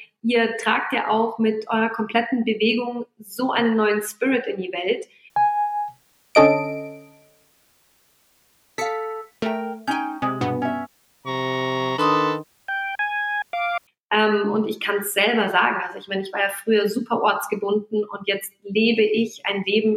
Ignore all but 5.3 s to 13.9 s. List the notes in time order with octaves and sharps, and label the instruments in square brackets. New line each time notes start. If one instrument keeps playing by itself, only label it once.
[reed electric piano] G#5
[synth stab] D3 C#4 A4 D#5 D7
[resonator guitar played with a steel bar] A4 F5 [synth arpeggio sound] B6 C#7
[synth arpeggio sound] A3 [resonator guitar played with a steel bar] A#4 G5
[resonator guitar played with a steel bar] C#4 D#4 G5 [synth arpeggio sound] G#5 G6
[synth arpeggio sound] C3 [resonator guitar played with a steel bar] G#3
[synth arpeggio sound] G2 B2 B3
[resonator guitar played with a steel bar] C#4 E5
[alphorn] C3 [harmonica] A#5 C#6
[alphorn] D#3 [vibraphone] D4 C6 D#6 [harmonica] A4 B4
[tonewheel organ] G5
G#5
F5 D6